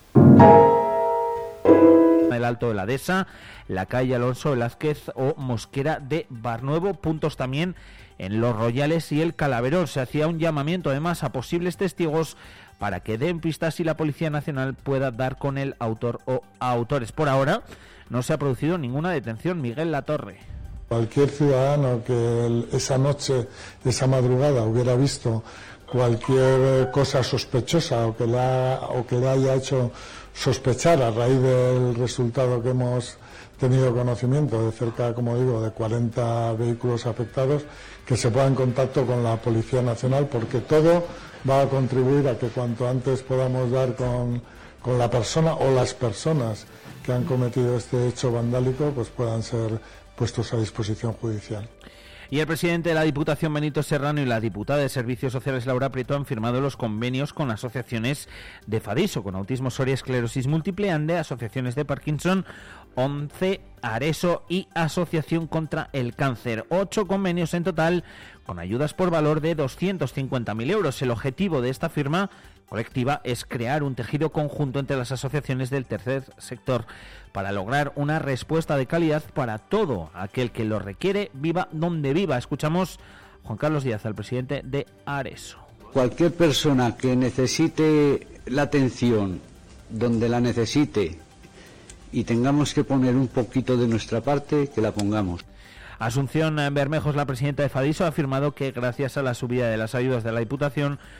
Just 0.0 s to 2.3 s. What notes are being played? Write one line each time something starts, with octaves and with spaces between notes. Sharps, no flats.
G#1 G2 A#2 C#3
G#4 A#4 C5 E5 G#5 A#5
D#4 E4 G#4 B4 C5